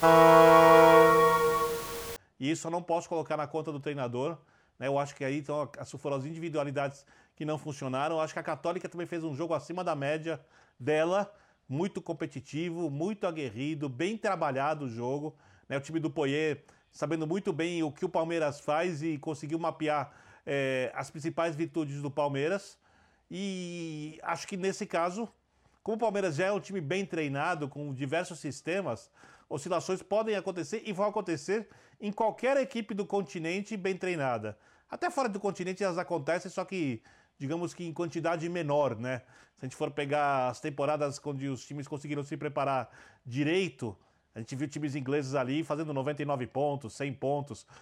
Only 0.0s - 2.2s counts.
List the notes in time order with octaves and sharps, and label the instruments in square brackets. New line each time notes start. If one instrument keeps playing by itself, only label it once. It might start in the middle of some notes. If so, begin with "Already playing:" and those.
[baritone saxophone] E3 [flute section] A#4 C#6